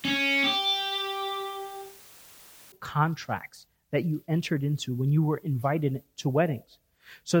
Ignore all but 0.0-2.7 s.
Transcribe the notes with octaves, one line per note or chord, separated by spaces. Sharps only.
C#4
G4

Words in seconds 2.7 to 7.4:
contracts that you entered into when you were invited to weddings. So